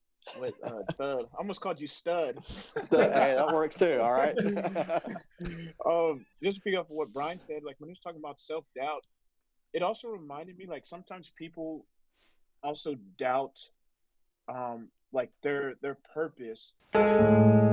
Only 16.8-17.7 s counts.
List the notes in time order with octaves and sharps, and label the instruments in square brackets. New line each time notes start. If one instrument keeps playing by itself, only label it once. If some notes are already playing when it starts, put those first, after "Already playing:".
[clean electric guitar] G#3 [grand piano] A4
[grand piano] A2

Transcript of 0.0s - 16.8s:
Wait, uh, stud. I almost called you stud. hey, that works too. All right. um, just to pick up what Brian said, like when he was talking about self doubt, it also reminded me like sometimes people also doubt, um, like their their purpose.